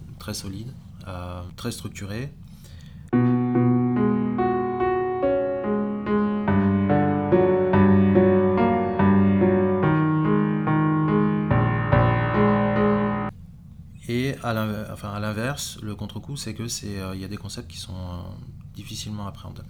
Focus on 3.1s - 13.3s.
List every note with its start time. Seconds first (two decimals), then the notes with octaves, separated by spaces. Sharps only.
3.13 B2
3.55 B2
3.96 G#3
4.38 F#4
4.80 F#4
5.23 C#4
5.64 G#3
6.06 G#3
6.48 G2
6.89 D3
7.32 F#3
7.73 G2
8.15 F#3
8.57 A#3
8.99 G2
9.41 F#3
9.83 D#3
10.25 G#3
10.67 D#3
11.08 G#3
11.51 A#1
11.92 A#1
12.34 G#3
12.76 G#3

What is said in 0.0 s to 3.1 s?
très solide, très structurée.